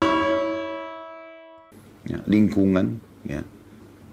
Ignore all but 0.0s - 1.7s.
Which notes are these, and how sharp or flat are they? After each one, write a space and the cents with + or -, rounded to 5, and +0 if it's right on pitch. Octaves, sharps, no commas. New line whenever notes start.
E4 -20 C#5 +5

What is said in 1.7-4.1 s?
ya, lingkungan, ya,